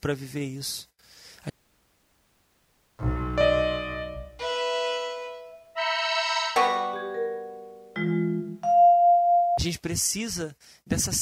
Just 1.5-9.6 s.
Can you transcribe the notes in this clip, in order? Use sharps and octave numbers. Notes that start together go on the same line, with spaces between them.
B1
D5 D#5
B4 E5
E5 A#5 B5 E6 G6 C#7
G3 B3 F#4
G4 G#6
A#4
E3 G#3 F4
F5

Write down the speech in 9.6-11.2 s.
gente precisa dessa,